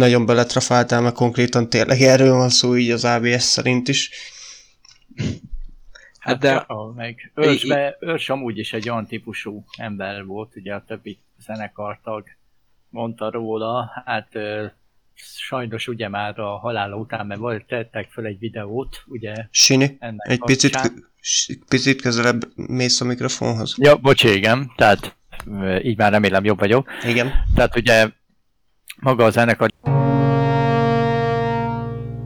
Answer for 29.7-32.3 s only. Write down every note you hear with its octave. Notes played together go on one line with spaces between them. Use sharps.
A#1 C#3 A#3